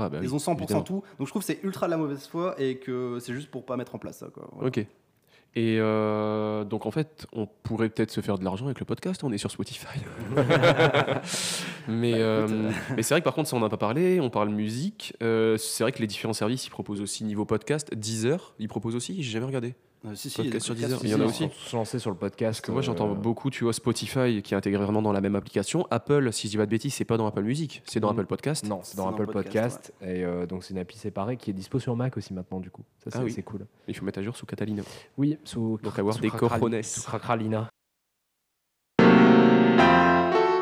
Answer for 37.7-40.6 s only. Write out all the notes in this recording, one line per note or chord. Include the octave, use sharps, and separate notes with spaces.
C3 D#3 F#3 A3 A#3
F2 F4 E5 G5 G6
F#4 A4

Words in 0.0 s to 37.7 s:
Bah ils oui, ont 100% évidemment. tout donc je trouve que c'est ultra de la mauvaise foi et que c'est juste pour pas mettre en place ça quoi Voilà. Ok. Et euh, donc en fait, on pourrait peut-être se faire de l'argent avec le podcast. On est sur Spotify. mais euh, mais c'est vrai que par contre, ça on n'a pas parlé. On parle musique. Euh, c'est vrai que les différents services, ils proposent aussi niveau podcast. Deezer, ils proposent aussi. J'ai jamais regardé. Euh, si si il y a Podcast des sur podcasts, Deezer, il y en a si, aussi. sont lancés sur le podcast. Parce que moi, j'entends euh, beaucoup, tu vois, Spotify qui est intégré vraiment dans la même application. Apple, si je dis pas de bêtises, c'est pas dans Apple Music, c'est dans Mm. Apple Podcast. Non, c'est dans Apple Podcast, Podcast. Et euh, donc, c'est une appli séparée qui est dispo sur Mac aussi maintenant, du coup. Ça, c'est Ah oui. c'est cool. Il faut mettre à jour sous Catalina. Oui, sous. Donc avoir des sous Cracralina.